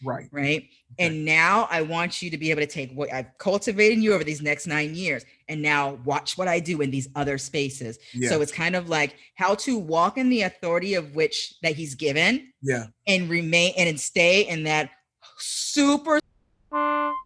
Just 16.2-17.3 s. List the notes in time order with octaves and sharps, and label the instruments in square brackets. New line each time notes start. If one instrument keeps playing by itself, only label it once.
[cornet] D4 [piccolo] C6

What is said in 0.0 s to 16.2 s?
Right. right and now i want you to be able to take what i've cultivated in you over these next nine years and now watch what i do in these other spaces Yeah. so it's kind of like how to walk in the authority of which that he's given yeah. and remain and stay in that super